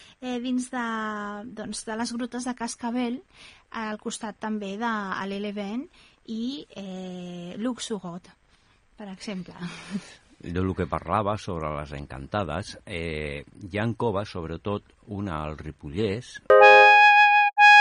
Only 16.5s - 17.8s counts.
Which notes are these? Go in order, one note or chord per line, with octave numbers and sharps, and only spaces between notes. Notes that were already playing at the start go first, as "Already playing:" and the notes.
Already playing: G#4 C5 D#5
G#5
G#5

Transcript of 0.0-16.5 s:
eh, dins de, doncs, de les grutes de Cascabel, al costat també de l'Eleven i eh, Luxugot, per exemple. de lo que parlava sobre les encantades, eh, hi ha coves, sobretot una al Ripollès,